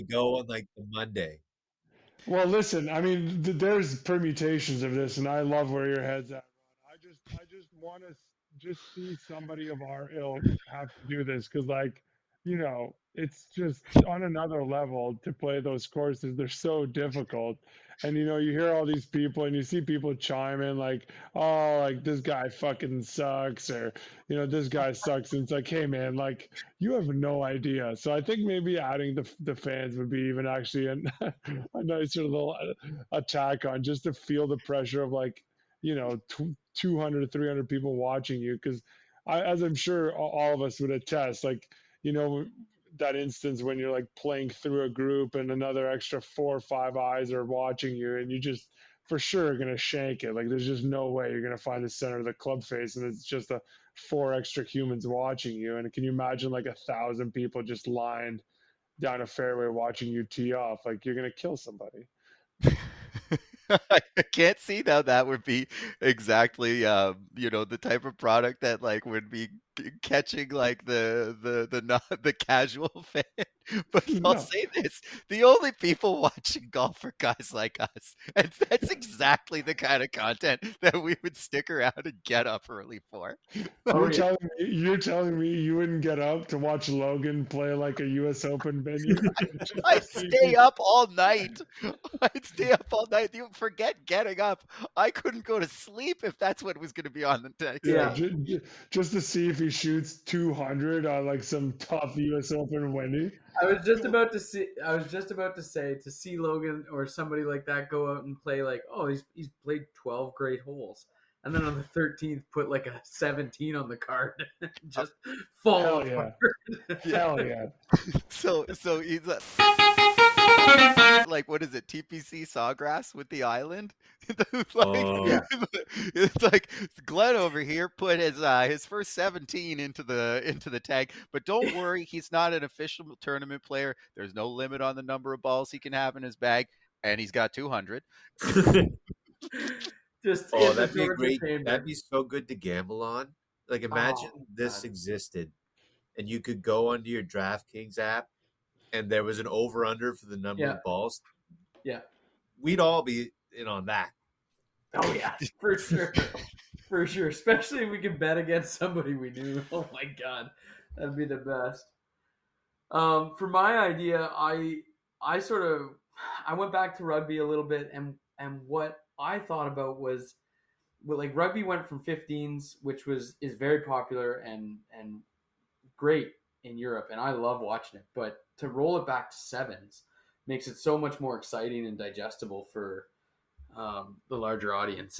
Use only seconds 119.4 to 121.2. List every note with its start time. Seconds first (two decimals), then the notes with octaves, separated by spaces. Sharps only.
119.60 G#4
119.79 G#4
119.98 G#4
120.19 A#4
120.38 G#4
120.48 A#4
120.58 G#4
120.68 C#4
120.78 C4
120.98 A#3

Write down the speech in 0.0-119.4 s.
he go on like the monday? Well listen i mean th- there's permutations of this and i love where your head's at. I just I just want to just see somebody of our ilk have to do this because like you know it's just on another level to play those courses. They're so difficult. And you know you hear all these people and you see people chime in like oh like this guy fucking sucks or you know this guy sucks. And it's like hey man like you have no idea. So i think maybe adding the, the fans would be even actually an, a nicer little uh, attack on just to feel the pressure of like you know 200 300 people watching you. Because as i'm sure all of us would attest like you know that instance when you're like playing through a group and another extra four or five eyes are watching you and you just for sure going to shank it. Like there's just no way you're going to find the center of the club face and it's just a four extra humans watching you. And can you imagine like a thousand people just lined down a fairway watching you tee off? Like you're going to kill somebody. I can't see how that would be exactly, um, you know, the type of product that like would be catching like the the the not the casual fan. But I'll say this: the only people watching golf are guys like us, and that's exactly the kind of content that we would stick around and get up early for. Oh, you're, telling me, you're telling me you wouldn't get up to watch Logan play like a U.S. Open venue? I'd stay up all night. I'd stay up all night. You forget getting up. I couldn't go to sleep if that's what was going to be on the text. Yeah, yeah. just to see if he shoots 200 on like some tough U.S. Open Wendy. I was just about to see. I was just about to say to see Logan or somebody like that go out and play like, oh, he's he's played 12 great holes and then on the 13th put like a 17 on the card just fall Hell yeah. Hell yeah. so so he's uh,